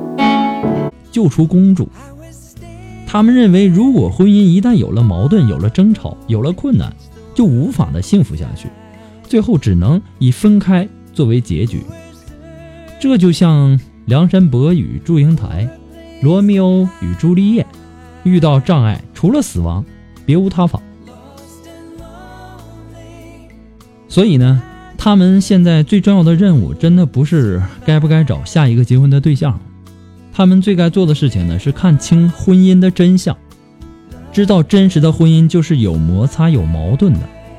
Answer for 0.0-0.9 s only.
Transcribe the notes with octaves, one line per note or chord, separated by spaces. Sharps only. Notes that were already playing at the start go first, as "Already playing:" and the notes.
Already playing: E3 B3 D4 F#4 A4
A3 C#4
D3 F#3 A3 E4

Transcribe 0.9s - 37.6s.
救出公主。他们认为，如果婚姻一旦有了矛盾、有了争吵、有了困难，就无法的幸福下去，最后只能以分开作为结局。这就像梁山伯与祝英台、罗密欧与朱丽叶，遇到障碍，除了死亡，别无他法。所以呢，他们现在最重要的任务，真的不是该不该找下一个结婚的对象。他们最该做的事情呢，是看清婚姻的真相，知道真实的婚姻就是有摩擦、有矛盾的。